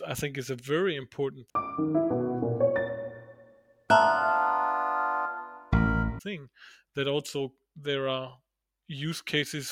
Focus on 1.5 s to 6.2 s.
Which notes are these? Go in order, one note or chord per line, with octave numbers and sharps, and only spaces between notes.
D6
D#3
E4
B2
A#2
C#5
A6
B3 D4 F4 E5 A5 A#5 F#6
A1 A#4 B5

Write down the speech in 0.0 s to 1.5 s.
I think is a very important